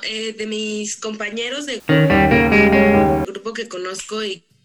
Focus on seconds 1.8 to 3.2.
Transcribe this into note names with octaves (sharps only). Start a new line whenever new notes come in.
D#3 C#4
D#2 G3
C#3 A#3
G3 G#3
G#3 C#4
D#2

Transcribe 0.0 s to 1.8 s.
eh, de mis compañeros del